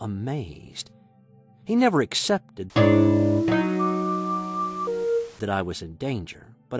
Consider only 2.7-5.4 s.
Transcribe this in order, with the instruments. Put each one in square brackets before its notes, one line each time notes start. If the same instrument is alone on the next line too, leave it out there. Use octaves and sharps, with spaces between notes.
[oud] G#2 D4 C#5 [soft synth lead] E4
[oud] F#3 D#4
[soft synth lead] D6
A#4